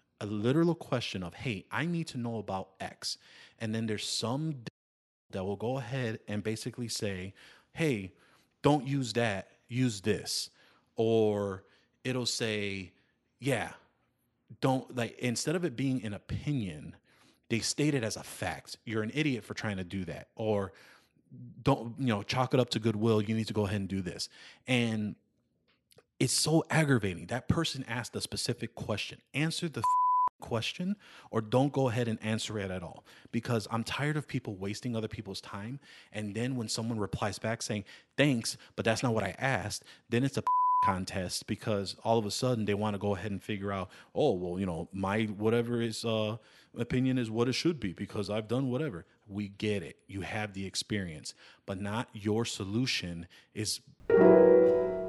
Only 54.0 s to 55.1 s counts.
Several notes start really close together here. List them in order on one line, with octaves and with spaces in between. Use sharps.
A#4 G4 F#3 E4 B4